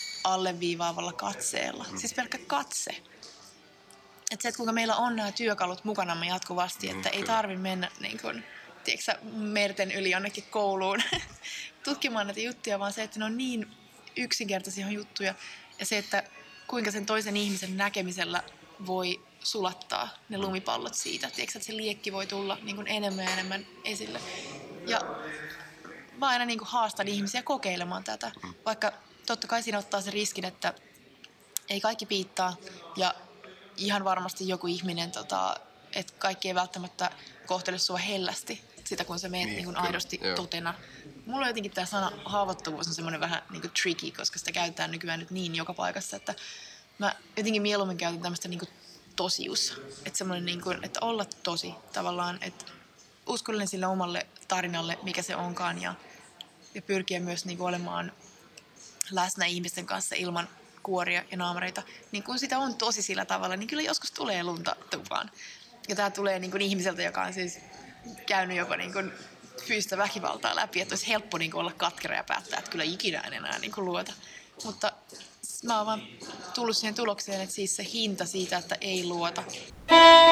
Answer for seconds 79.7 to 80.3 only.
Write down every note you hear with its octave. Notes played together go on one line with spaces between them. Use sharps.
E4